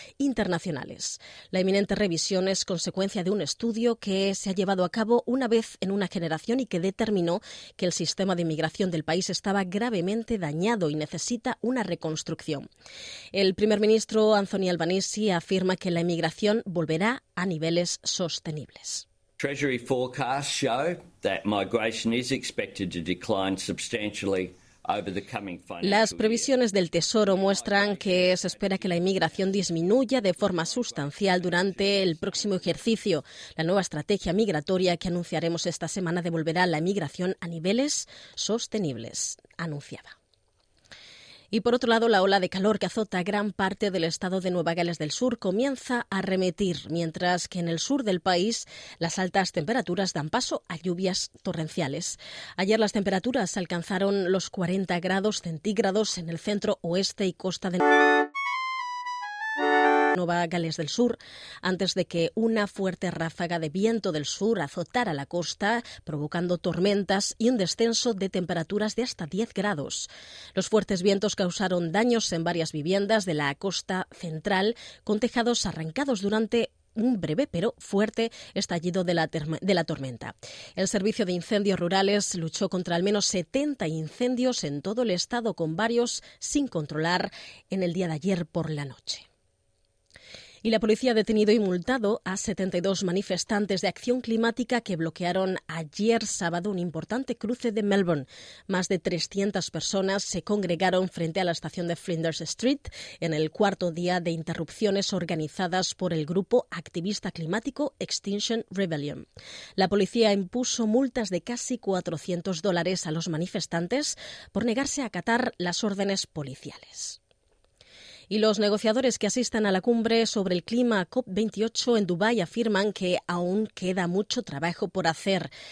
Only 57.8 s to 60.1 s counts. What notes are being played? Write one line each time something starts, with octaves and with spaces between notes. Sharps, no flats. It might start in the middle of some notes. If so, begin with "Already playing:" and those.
Already playing: D4 F#4 A4
D6
D#6
C#6
B5
C6
B5
B5
G#5
A5
D4 F#4 A4 A#5
F#5
G5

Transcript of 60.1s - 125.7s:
Nueva Gales del Sur, antes de que una fuerte ráfaga de viento del sur azotara la costa, provocando tormentas y un descenso de temperaturas de hasta 10 grados. Los fuertes vientos causaron daños en varias viviendas de la costa central con tejados arrancados durante un breve pero fuerte estallido de la, de la, tormenta. El Servicio de Incendios Rurales luchó contra al menos 70 incendios en todo el estado, con varios sin controlar en el día de ayer por la noche. Y la policía ha detenido y multado a 72 manifestantes de acción climática que bloquearon ayer sábado un importante cruce de Melbourne. Más de 300 personas se congregaron frente a la estación de Flinders Street en el cuarto día de interrupciones organizadas por el grupo activista climático Extinction Rebellion. La policía impuso multas de casi 400 dólares a los manifestantes por negarse a acatar las órdenes policiales. Y los negociadores que asistan a la cumbre sobre el clima COP28 en Dubái afirman que aún queda mucho trabajo por hacer.